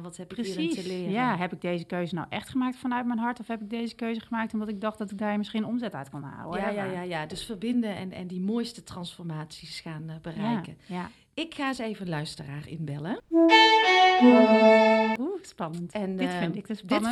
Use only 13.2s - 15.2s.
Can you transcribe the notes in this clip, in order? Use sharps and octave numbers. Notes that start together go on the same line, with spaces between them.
E4
A4
F#4
B3 A4
A3
A3
A3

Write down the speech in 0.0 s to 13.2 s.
Wat heb ik hierin Precies. te leren? Ja, heb ik deze keuze nou echt gemaakt vanuit mijn hart? Of heb ik deze keuze gemaakt omdat ik dacht dat ik daar misschien omzet uit kon halen? Ja, ja, ja, ja. Dus verbinden en, en die mooiste transformaties gaan eh, bereiken. Ja, ja. ik ga eens even luisteraar inbellen.